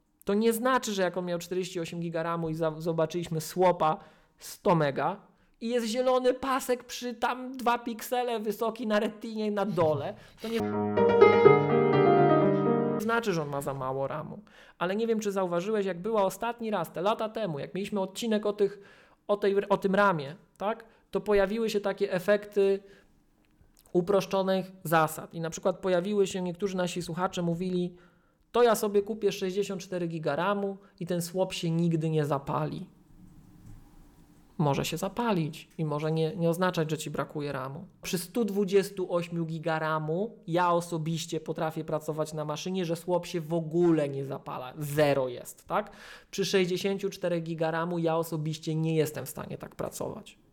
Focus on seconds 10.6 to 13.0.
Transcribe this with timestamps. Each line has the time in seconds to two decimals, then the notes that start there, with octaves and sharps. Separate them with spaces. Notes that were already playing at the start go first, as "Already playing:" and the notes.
Already playing: G#2
10.73 G#2
10.97 G3 A#4
11.09 A#4
11.21 G#2 G#4
11.32 A#4
11.45 D3 G#4
11.69 A#3 G4
11.93 D3 G4
12.05 F4
12.17 D3 F4
12.29 D#4
12.41 G3
12.65 A#3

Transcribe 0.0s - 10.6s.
to nie znaczy, że jak on miał 48 giga RAMu i zobaczyliśmy słopa 100 mega, i jest zielony pasek przy tam dwa piksele wysoki na retinie na dole, to nie